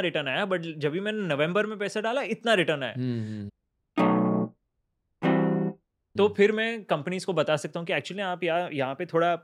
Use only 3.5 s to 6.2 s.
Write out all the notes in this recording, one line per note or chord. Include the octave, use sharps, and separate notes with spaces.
B2 F#3 A3 D#4
E3 G3 C4 F#4